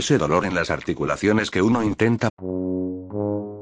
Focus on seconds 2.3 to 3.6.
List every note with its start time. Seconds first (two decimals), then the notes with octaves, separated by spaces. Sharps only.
2.41 F#2
3.13 G#2